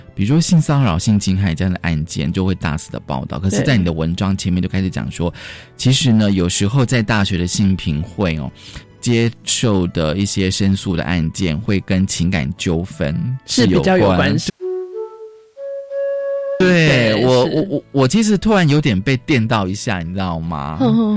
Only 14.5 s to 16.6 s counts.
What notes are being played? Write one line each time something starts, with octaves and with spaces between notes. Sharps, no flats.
F#4
A4
C#5
C#5